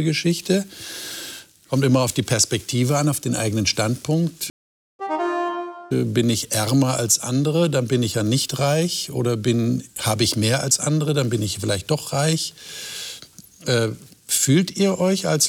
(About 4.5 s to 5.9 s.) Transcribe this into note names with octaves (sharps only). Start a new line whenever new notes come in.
G4
D#4
F4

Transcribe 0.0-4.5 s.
Geschichte. Kommt immer auf die Perspektive an, auf den eigenen Standpunkt.